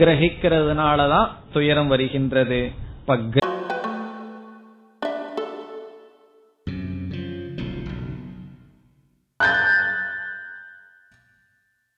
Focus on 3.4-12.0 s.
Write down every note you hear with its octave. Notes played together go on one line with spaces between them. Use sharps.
F3 F#3
B4 G5
A3
D4 E5
A4
F#2 C3
C#3 F3
D#1 B1 A2 F3
F#1 B1
F#6 G6 A6